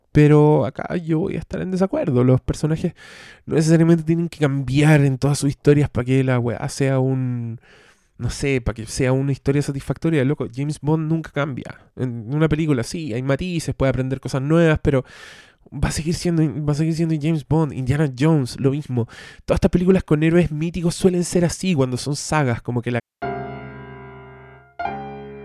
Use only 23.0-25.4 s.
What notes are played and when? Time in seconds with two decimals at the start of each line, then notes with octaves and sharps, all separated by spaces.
23.22 C#2 C3 G3 F5
24.79 F5
24.85 C#2 C#3 G#3 G5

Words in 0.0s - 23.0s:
pero acá yo voy a estar en desacuerdo. Los personajes no necesariamente tienen que cambiar en todas sus historias para que la weá sea un. No sé, para que sea una historia satisfactoria. Loco, James Bond nunca cambia. En una película sí, hay matices, puede aprender cosas nuevas, pero va a seguir siendo va a seguir siendo James Bond, Indiana Jones, lo mismo. Todas estas películas con héroes míticos suelen ser así cuando son sagas, como que la